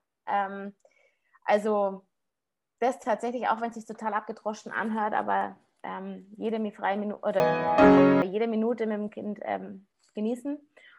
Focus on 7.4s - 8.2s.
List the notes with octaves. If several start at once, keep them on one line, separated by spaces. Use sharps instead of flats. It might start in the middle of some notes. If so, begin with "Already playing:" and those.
Already playing: E3 B3 D#5 G#5
C#3 F#3 C#4 D#5
C#5